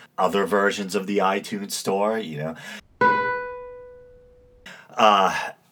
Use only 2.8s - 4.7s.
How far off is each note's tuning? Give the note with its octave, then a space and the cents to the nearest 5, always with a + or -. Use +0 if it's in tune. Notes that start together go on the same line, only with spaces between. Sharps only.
B4 +5